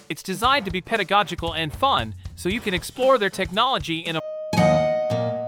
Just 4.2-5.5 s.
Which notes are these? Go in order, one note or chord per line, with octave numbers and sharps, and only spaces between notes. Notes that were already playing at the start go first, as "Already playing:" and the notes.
Already playing: D#5
G#5
D#2 D#3 A#3 D#5 F#5
A#2 A#3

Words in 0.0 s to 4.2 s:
It's designed to be pedagogical and fun, so you can explore their technology in a